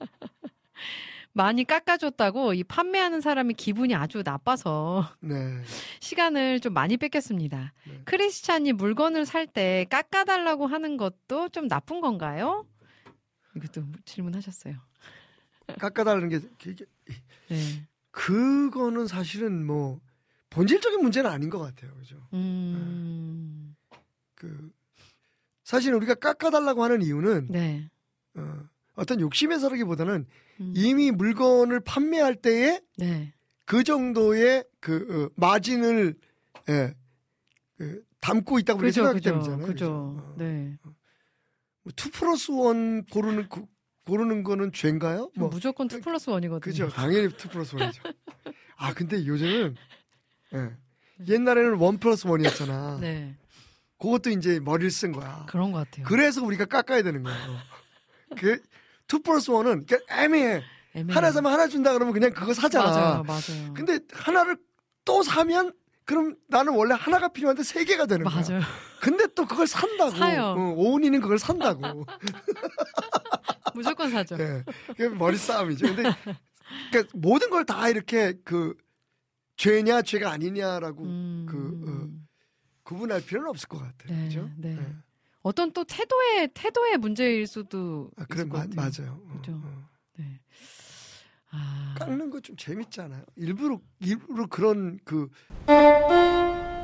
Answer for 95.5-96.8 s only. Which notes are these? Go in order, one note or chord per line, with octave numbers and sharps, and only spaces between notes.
D4
F4